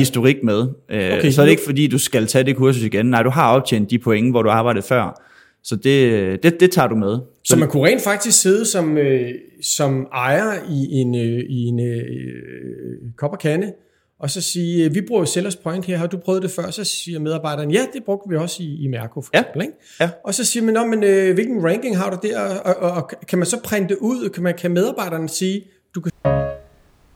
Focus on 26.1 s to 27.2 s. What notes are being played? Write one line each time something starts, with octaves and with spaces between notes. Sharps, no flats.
C#2 C#5 D#5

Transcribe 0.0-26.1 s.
historik med. Øh, okay, så er det ikke fordi, du skal tage det kursus igen. Nej, du har optjent de point, hvor du arbejdede før. Så det, det, det tager du med. Så man kunne rent faktisk sidde som, øh, som ejer i en, øh, i en øh, kop og kande, og så sige, øh, vi bruger Sellers Point her, har du prøvet det før? Så siger medarbejderen, ja, det brugte vi også i, i Mærko for ja. eksempel. Ikke? Ja. Og så siger man, men øh, hvilken ranking har du der? Og, og, og kan man så printe ud, kan, man, kan medarbejderen sige, du kan